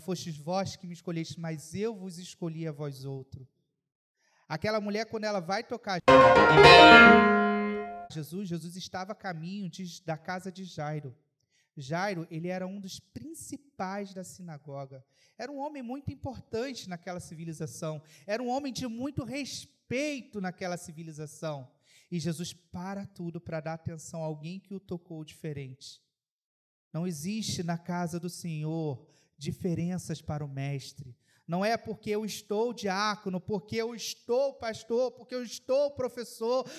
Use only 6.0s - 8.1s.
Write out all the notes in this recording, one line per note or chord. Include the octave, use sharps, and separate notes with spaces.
C3 C5
A#2
G#2 A#4
D#3
G#4
F3 A#4
D#4
A#3
G#3